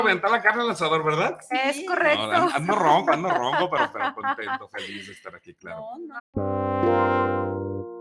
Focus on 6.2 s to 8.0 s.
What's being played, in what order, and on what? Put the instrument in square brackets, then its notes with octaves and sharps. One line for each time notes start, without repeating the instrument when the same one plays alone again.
[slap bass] G2 [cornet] C4
[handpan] F4 A#4